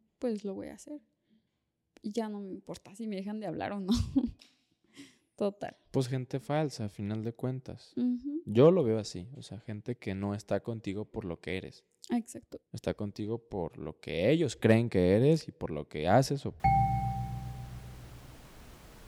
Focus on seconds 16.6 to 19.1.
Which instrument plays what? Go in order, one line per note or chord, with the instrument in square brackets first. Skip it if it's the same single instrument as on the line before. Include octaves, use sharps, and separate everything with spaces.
[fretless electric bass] B1 A#2 D3 [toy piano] G5